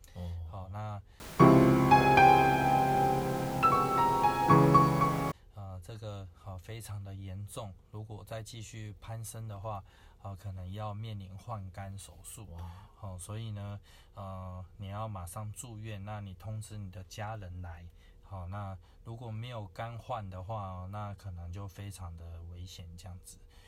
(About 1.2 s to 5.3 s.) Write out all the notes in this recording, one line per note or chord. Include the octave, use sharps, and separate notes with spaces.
C#2 C3 F3 C4 E4 C#6
G#5
G5
E6
C#6
A#5
G#5
C#2 C#3 E3 C#6
C#6
C#6